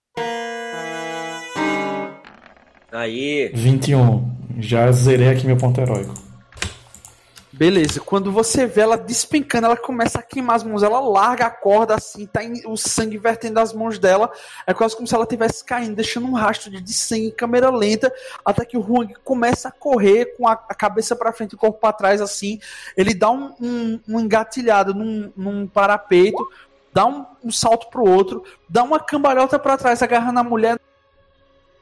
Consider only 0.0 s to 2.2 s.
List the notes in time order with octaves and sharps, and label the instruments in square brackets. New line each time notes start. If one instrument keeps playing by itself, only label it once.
[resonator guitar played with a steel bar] A#3 [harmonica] B4
[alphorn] E3
[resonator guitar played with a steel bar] D3 G3 D#4 [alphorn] C#4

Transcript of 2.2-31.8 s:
Aí, 21. Já zerei aqui meu ponto heróico. Beleza, quando você vê ela despencando, ela começa a queimar as mãos, ela larga a corda assim, tá em- o sangue vertendo das mãos dela, é quase como se ela estivesse caindo, deixando um rastro de, de sangue em câmera lenta, até que o Huang começa a correr com a, a cabeça pra frente e o corpo pra trás assim, ele dá um, um, um engatilhado num, num parapeito, dá um, um salto pro outro, dá uma cambalhota pra trás, agarrando a mulher